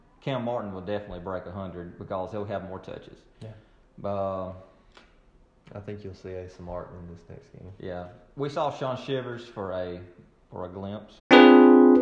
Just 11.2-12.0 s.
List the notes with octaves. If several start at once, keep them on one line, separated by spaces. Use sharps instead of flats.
C4 D4 F4 G#4 B4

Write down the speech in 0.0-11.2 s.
Kam Martin will definitely break 100 because he'll have more touches. Yeah. Uh, I think you'll see Asa Martin in this next game. yeah, we saw Shaun Shivers for a for a glimpse.